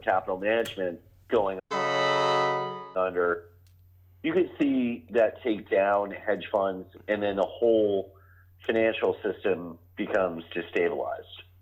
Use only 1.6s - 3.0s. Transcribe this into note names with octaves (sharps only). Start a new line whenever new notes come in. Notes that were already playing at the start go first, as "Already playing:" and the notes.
C#3 F#3 A4 D#5 B5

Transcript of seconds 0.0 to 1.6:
capital management going